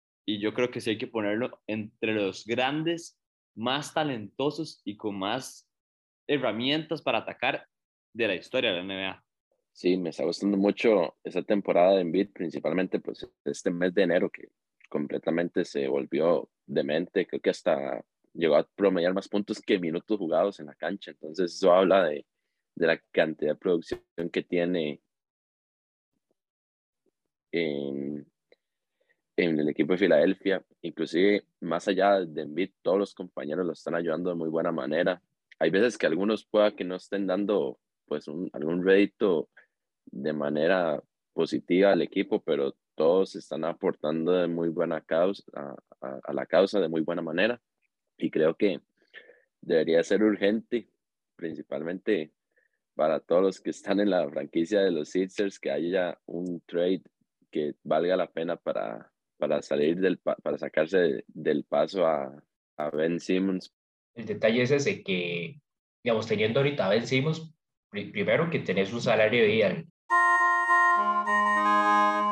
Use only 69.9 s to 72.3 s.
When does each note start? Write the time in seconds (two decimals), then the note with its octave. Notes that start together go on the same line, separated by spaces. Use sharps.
70.10 F4 A#5
70.40 F4
70.68 F4
70.97 G#3
71.26 G#3 A#5
71.45 A#5
71.56 D#4
71.65 G#5
71.85 G#3
72.14 G#3